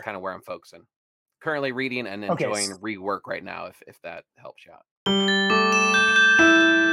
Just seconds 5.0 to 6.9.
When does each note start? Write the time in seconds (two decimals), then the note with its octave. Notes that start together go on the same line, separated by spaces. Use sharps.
5.06 G3 G7
5.28 A6
5.50 A3 D6
5.72 E7
5.94 G6
6.16 G6
6.39 E4 E7
6.61 G6